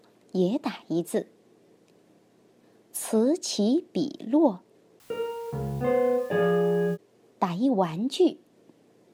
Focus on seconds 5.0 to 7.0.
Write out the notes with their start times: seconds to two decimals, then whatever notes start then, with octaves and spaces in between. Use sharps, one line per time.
5.10 A#4
5.53 C#2
5.81 B3 C5
6.30 F3 G#4 D5